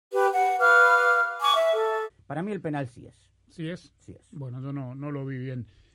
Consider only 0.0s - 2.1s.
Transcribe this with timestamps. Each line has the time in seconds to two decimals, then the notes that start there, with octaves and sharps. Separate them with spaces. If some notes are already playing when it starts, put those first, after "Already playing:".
0.12 G4 B4
0.33 F#5
0.59 B4 F5 D6 F6
1.41 G#5 C#6 D6
1.55 E5
1.74 A4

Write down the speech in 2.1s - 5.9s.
Para mí el penal sí es. Sí es. Sí es. Bueno, yo no, no lo vi bien.